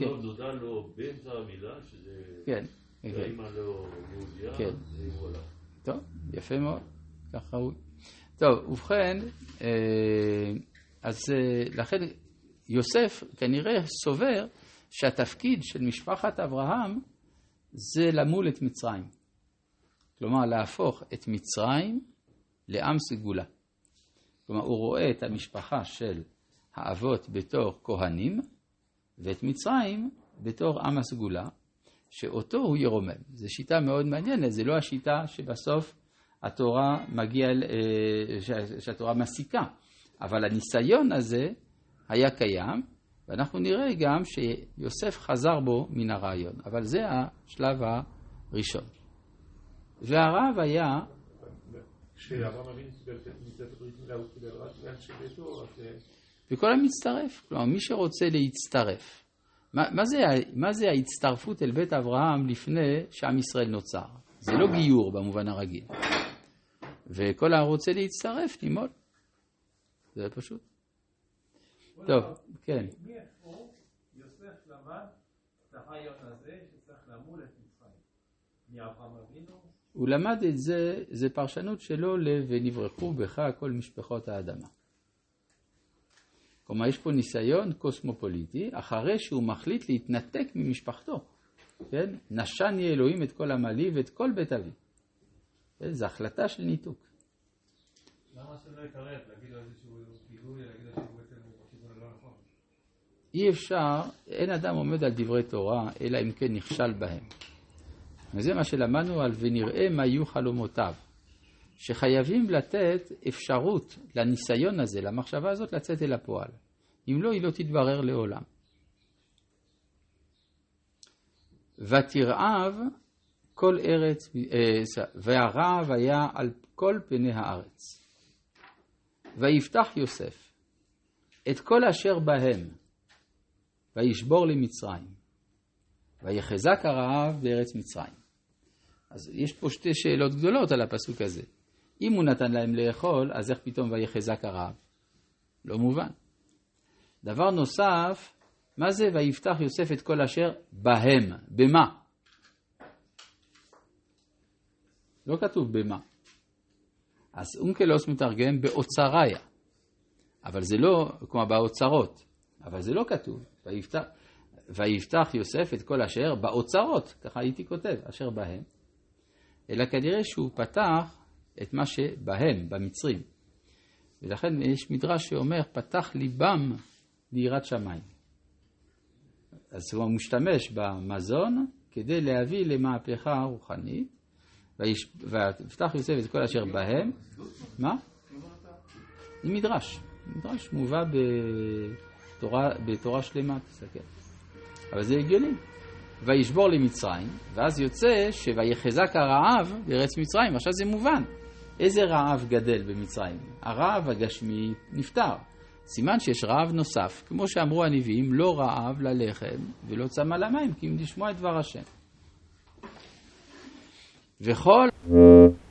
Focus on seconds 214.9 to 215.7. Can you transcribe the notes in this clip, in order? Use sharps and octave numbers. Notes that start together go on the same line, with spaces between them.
F2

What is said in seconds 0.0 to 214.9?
כן. נודע לו באמצע המילה שזה... כן, כן. והאמא לא יהודייה, כן. והוא הלך. טוב, יפה מאוד, כך ראוי. טוב, ובכן, אה, אז אה, לכן יוסף כנראה סובר שהתפקיד של משפחת אברהם זה למול את מצרים. כלומר, להפוך את מצרים לעם סגולה. כלומר, הוא רואה את המשפחה של האבות בתור כהנים, ואת מצרים בתור עם הסגולה, שאותו הוא ירומם. זו שיטה מאוד מעניינת, זה לא השיטה שבסוף התורה מגיע, אה, שהתורה מסיקה, אבל הניסיון הזה היה קיים, ואנחנו נראה גם שיוסף חזר בו מן הרעיון, אבל זה השלב הראשון. והרב היה, כשאברהם אבינו קיבל את מצוות הברית מילה, הוא קיבל רק לאנשי ביתו, אז אה, וכל המצטרף, כלומר מי שרוצה להצטרף. מה, מה, זה, ה- מה זה ההצטרפות אל בית אברהם לפני שעם ישראל נוצר? זה לא גיור במובן הרגיל. וכל הרוצה להצטרף, נימול. זה פשוט. טוב, כן. מאיפה יוסף למד את הרעיון הזה שצריך למול את מצרים? מאברהם אבינו? הוא למד את זה, זה פרשנות שלו ל- ונברחו בך כל משפחות האדמה. כלומר, יש פה ניסיון קוסמופוליטי, אחרי שהוא מחליט להתנתק ממשפחתו. כן? נשני אלוהים את כל עמלי ואת כל בית אבי. כן? זו החלטה של ניתוק. למה שלא יתערב? להגיד לו איזשהו גילוי, להגיד אי אפשר, אין אדם עומד על דברי תורה, אלא אם כן נכשל בהם. וזה מה שלמדנו על ונראה מה יהיו חלומותיו. שחייבים לתת אפשרות לניסיון הזה, למחשבה הזאת, לצאת אל הפועל. אם לא, היא לא תתברר לעולם. ותרעב כל ארץ, אה, והרעב היה על כל פני הארץ. ויפתח יוסף את כל אשר בהם, וישבור למצרים, ויחזק הרעב בארץ מצרים. אז יש פה שתי שאלות גדולות על הפסוק הזה. אם הוא נתן להם לאכול, אז איך פתאום ויחזק הרעב? לא מובן. דבר נוסף, מה זה ויפתח יוסף את כל אשר בהם? במה? לא כתוב במה. אז אונקלוס מתרגם באוצריה. אבל זה לא, כלומר באוצרות. אבל זה לא כתוב. ויפתח, ויפתח יוסף את כל אשר באוצרות, ככה הייתי כותב, אשר בהם. אלא כנראה שהוא פתח את מה שבהם, במצרים. ולכן יש מדרש שאומר, פתח ליבם ליראת שמיים. אז הוא משתמש במזון כדי להביא למהפכה רוחנית, ויפתח יוסף את כל אשר בהם. מה? מדרש. מדרש מובא בתורה, בתורה שלמה, תסתכל. אבל זה הגיוני. וישבור למצרים, ואז יוצא שויחזק הרעב בארץ מצרים. עכשיו זה מובן. איזה רעב גדל במצרים? הרעב הגשמי נפטר. סימן שיש רעב נוסף, כמו שאמרו הנביאים, לא רעב ללחם ולא צמא למים, כי אם לשמוע את דבר השם. וכל